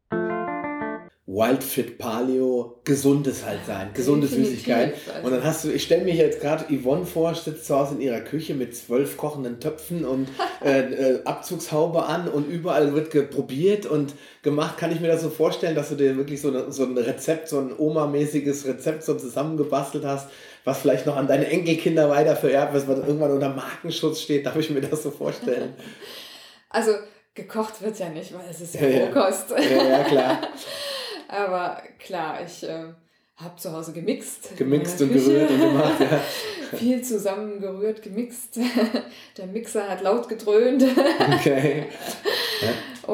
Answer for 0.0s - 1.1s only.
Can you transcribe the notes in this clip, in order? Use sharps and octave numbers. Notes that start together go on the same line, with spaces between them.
F3 A3
F4
D4
D4
A3